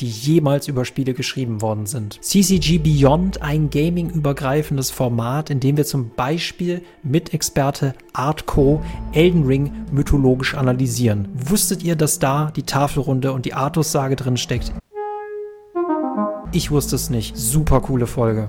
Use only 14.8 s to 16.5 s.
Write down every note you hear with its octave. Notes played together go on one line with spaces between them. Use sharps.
G#4
F4
D#4
C4
G#3